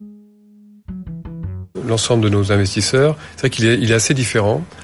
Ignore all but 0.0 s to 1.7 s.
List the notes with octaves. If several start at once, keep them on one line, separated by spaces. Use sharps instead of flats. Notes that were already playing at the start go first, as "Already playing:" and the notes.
Already playing: G#3
F#3
E3
E3
F#2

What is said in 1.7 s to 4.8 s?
l'ensemble de nos investisseurs, c'est vrai qu'il est, il est assez différent